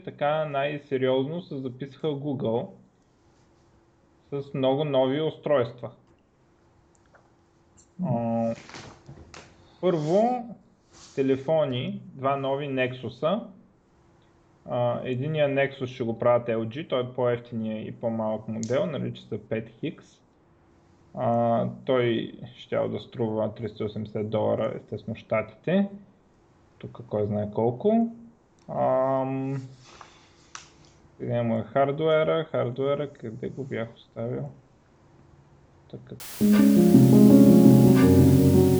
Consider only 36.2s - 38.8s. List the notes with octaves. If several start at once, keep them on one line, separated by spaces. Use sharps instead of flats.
G#3
C#4
F3
C3
G#3
C#4
F3
C3
F#3
F#2
C#3
F#2
F#3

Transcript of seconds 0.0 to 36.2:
така най-сериозно се записаха Google с много нови устройства. А, Първо, телефони, два нови Nexus. единия Nexus ще го правят LG, той е по-ефтиния и по-малък модел, нарича се 5X. А, той ще да струва 380 долара, естествено щатите. Тук кой знае колко. Ам... Е хардуера? Хардуера, къде го бях оставил? Така,